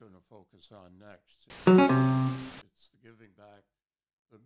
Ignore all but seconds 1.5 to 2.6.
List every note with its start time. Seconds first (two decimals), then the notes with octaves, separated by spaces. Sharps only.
1.67 F#3
1.78 C#4
1.89 C3